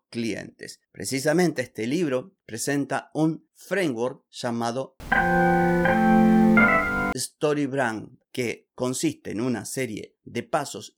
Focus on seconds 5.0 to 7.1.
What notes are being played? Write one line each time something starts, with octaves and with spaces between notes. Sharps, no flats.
F3 B3 G5
F3 A3 C4 G5
D3 G3 B3 F5
E5
F5